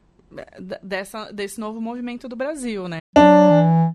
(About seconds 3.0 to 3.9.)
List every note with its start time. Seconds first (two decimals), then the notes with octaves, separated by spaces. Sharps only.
3.16 F#3 D4
3.50 E3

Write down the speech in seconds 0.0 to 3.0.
d- dessa, desse novo movimento do Brasil, né?